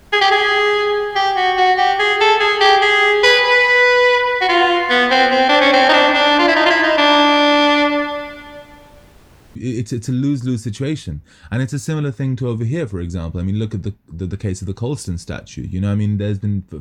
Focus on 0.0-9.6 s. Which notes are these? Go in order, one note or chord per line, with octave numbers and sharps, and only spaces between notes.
G#4
G4
G#4
G4
F#4
F#4
G4
G#4
A4
G#4
G4
G#4
B4
B4
F#4
F4
B3
C4
C4
D4
C#4
C4
D#4
D4
D4
F4
E4
D#4
F4
E4
D#4
D4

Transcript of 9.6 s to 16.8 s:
it's it's a lose-lose situation, and it's a similar thing to over here, for example. I mean, look at the the, the case of the Colston statue. You know, I mean, there's been for,